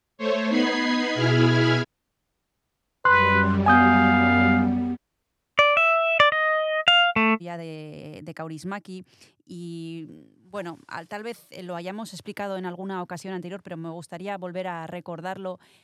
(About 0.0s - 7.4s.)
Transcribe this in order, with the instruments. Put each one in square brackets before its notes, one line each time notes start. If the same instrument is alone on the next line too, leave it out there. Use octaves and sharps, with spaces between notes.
[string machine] A3 C5 C#5
B3 D#4 B5 G#6 C7
B2 E4 G#4 B5 F6 G#6
[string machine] F#2 G3 [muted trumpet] B4 [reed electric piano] C6 F#6
[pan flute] B3 [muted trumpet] F5 [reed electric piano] G#5 D#6 G6
[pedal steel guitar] D5
E5
D5
D#5
F5
A3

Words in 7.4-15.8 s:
ya de, de Kaurismäki y, bueno, al- tal vez lo hayamos explicado en alguna ocasión anterior, pero me gustaría volver a recordarlo